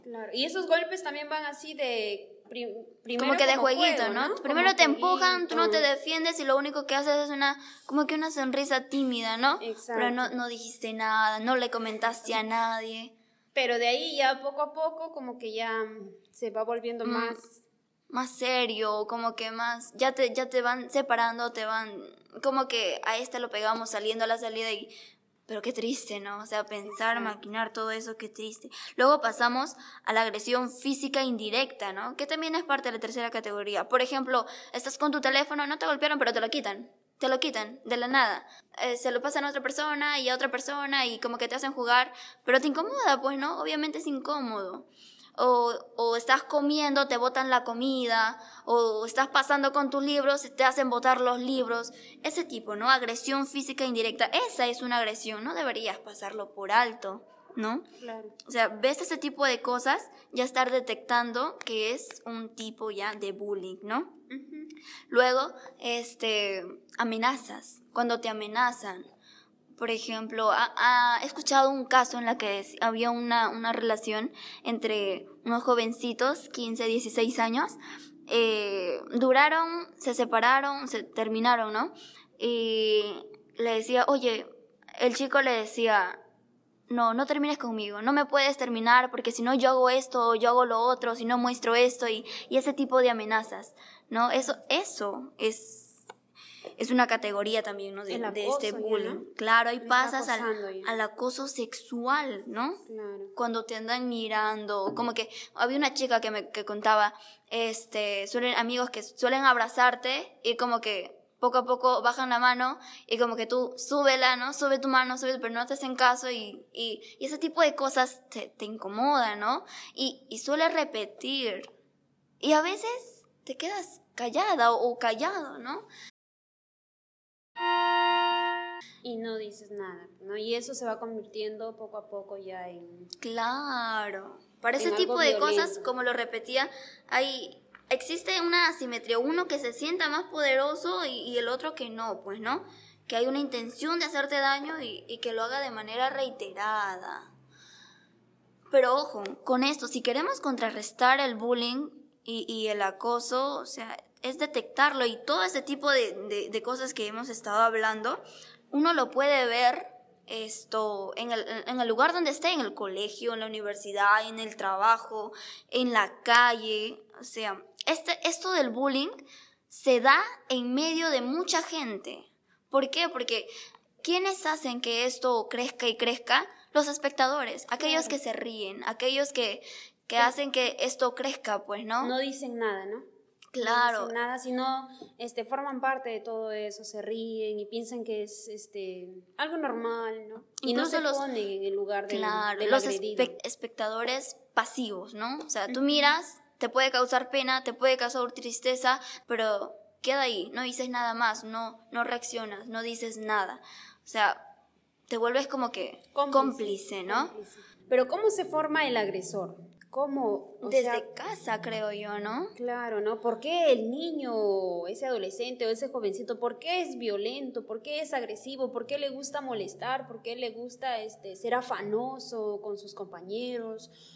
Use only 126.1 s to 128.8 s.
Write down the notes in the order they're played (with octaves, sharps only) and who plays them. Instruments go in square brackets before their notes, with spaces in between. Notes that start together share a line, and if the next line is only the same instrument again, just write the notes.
[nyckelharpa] F4 A#5